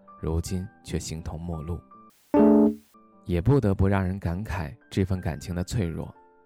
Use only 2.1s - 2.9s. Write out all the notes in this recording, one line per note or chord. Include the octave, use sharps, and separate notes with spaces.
A3 D4 G#4